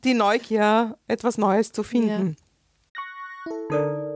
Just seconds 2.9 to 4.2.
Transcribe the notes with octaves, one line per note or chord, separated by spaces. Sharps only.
C#6 F#6 A#6
E4 A4
D3 D#4 A4 A#4 D5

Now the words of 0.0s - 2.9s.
die Neugier, etwas Neues zu finden.